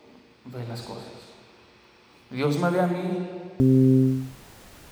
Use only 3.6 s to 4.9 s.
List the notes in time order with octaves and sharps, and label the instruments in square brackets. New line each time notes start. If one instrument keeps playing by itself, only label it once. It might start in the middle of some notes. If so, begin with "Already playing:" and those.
Already playing: [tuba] C3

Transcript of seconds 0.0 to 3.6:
ve las cosas. Dios me ve a mí,